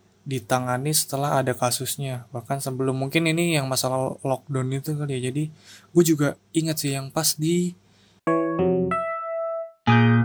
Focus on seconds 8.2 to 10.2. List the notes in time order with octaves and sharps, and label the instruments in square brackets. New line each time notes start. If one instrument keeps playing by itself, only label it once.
[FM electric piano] E3 C#5
F2 C3 F#3
E5
[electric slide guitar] A#2 [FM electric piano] G#4 D#6 G6